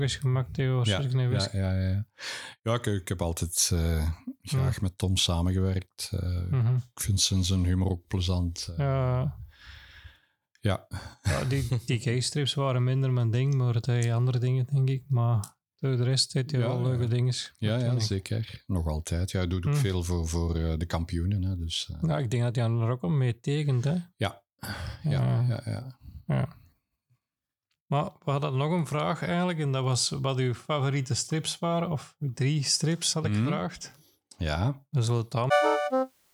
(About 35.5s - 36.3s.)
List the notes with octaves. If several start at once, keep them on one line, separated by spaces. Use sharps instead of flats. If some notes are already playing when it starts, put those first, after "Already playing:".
Already playing: D5 F#5
D#4 A4
C4